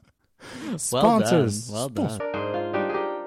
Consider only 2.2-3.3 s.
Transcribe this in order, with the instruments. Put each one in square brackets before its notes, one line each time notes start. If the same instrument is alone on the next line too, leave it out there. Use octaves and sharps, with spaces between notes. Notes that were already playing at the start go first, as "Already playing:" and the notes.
Already playing: [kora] D4 A#4 D5
G#2 G#4 C5
F4
G3 D4 D#4 G4
G4 G#4 A#4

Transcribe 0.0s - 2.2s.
Sponsors. Well Spons- done.